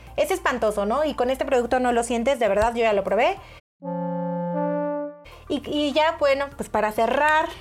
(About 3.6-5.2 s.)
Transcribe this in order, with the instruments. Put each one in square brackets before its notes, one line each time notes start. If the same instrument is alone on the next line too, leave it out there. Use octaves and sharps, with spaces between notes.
[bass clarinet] F3 [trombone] C#4
[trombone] D4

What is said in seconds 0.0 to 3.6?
es espantoso, ¿no? Y con este producto no lo sientes, de verdad, yo ya lo probé